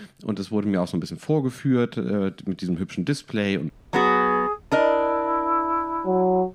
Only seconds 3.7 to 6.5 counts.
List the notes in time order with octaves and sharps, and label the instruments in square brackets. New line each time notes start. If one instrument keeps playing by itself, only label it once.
[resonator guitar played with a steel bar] F#3 B3 F#4 [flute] G#4
[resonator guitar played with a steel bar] D4 A#4 D#5 [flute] E4
[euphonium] F#3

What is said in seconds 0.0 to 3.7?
und es wurde mir auch so ein bisschen vorgeführt äh, mit diesem hübschen Display und